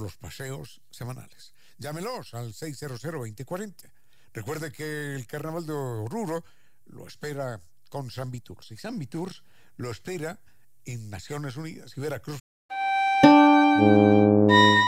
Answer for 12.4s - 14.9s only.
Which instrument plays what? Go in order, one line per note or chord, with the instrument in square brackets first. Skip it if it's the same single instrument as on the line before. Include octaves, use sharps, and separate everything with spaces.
[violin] G5
[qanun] D4
[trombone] G#2
[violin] B5 A#6